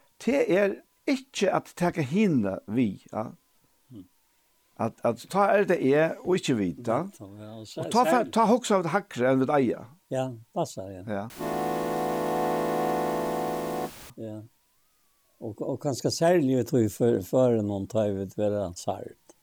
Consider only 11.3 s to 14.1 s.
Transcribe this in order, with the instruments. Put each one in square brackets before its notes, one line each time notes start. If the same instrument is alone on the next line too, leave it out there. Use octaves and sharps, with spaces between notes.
[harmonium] E3 A3 B3 D4 F4 F#4